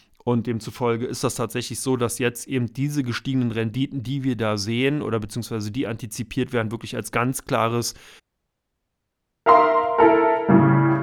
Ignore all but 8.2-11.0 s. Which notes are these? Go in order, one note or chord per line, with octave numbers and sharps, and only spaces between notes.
A#4 E5 F5 A#5 C6
E4 A4 A#4
A2 C#3 G3